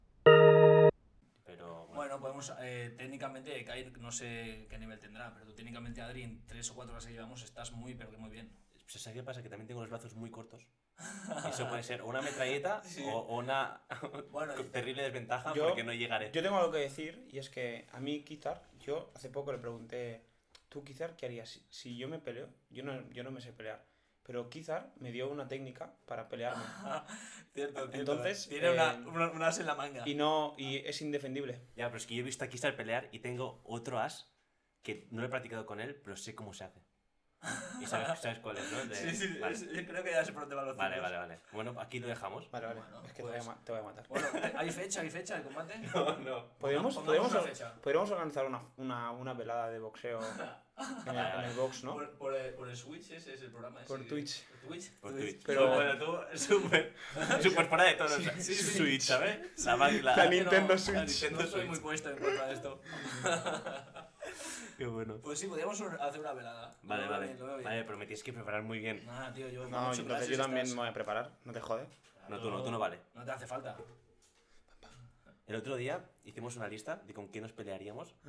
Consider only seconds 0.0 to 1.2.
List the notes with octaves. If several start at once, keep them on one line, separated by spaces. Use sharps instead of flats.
D#3 G#4 A#4 D#5 A#5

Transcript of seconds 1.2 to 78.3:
Pero bueno, Bueno, podemos, eh, técnicamente, Kai no sé qué nivel tendrá, pero tú técnicamente, Adri, en tres o cuatro clases que llevamos, estás muy, pero que muy bien. pues, ¿sabes qué pasa? Que también tengo los brazos muy cortos. Eso puede ser una metralleta o, o una Bueno, terrible desventaja Yo- porque no llegaré. Yo tengo algo que decir y es que a mí Kizar, yo hace poco le pregunté, tú Kizar, ¿qué harías si, si yo me peleo? Yo no, yo no me sé pelear. Pero Kizar me dio una técnica para pelearme. Cierto, Entonces, Tiene eh, una, una, un as en la manga. Y no, y es indefendible. Ya, pero es que yo he visto a Kisar pelear y tengo otro as que no lo he practicado con él, pero sé cómo se hace. Y sabes, sabes cuál es, ¿no? De- Sí, sí, vale. yo creo que ya se por dónde van los vale, vale, vale. Bueno, aquí lo dejamos. Vale, vale. Bueno, es que pues- te, voy a, te voy a matar. Bueno, ¿hay fecha? ¿Hay fecha de combate? No, no. Podríamos, podríamos, una or- fecha. podríamos organizar una, una, una velada de boxeo en el, en el box, ¿no? Por, por, el, por el Switch ese es el programa. ese Por Twitch. ¿Por Twitch? Por Twitch. Pero- bueno, tú, súper, súper fuera de todo. o sea, sí, sí. Switch, ¿sabes? La, máquina. La Nintendo No, Switch. la Nintendo no soy Switch. muy puesto en contra de esto. Qué bueno. Pues sí, podríamos hacer una velada. Vale, vale. bien. Vale, pero me tienes que preparar muy bien. Nada, tío, yo. No, entonces yo también estás- me voy a preparar, no te jode. No, tú no, tú no vale. No te hace falta. El otro día hicimos una lista de con quién nos pelearíamos.